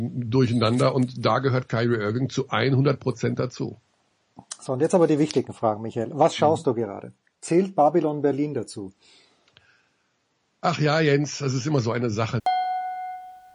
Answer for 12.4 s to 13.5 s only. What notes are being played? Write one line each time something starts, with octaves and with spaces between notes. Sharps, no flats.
F#5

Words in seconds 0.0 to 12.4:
durcheinander und da gehört Kyrie Irving zu 100 Prozent dazu. So, und jetzt aber die wichtigen Fragen, Michael. Was schaust mhm. du gerade? Zählt Babylon Berlin dazu? Ach ja, Jens, das ist immer so eine Sache.